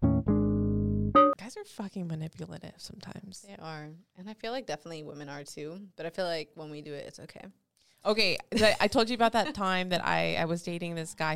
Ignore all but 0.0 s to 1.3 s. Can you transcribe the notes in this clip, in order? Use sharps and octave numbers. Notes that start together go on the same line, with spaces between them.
D#2 A2 C#4
G#1 G#3 D4
D4 F#4 C#5 D#6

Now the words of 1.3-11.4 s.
Guys are fucking manipulative sometimes. They are, and I feel like definitely women are too. But I feel like when we do it, it's okay. Okay, I, I told you about that time that I I was dating this guy